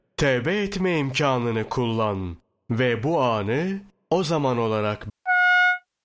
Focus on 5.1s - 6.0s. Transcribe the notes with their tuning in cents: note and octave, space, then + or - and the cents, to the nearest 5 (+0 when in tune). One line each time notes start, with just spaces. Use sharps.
F#5 -40